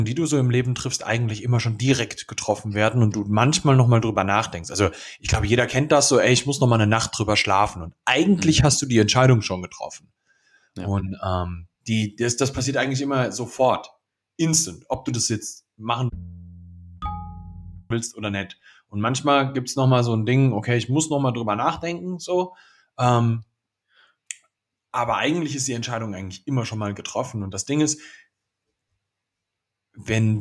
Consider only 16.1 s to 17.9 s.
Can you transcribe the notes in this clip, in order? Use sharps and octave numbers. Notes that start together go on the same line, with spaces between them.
F2
G1 F2 G#5 D#6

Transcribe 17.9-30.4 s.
willst oder nicht. Und manchmal gibt's noch mal so ein Ding, okay, ich muss noch mal drüber nachdenken, so. Ähm, aber eigentlich ist die Entscheidung eigentlich immer schon mal getroffen. Und das Ding ist, wenn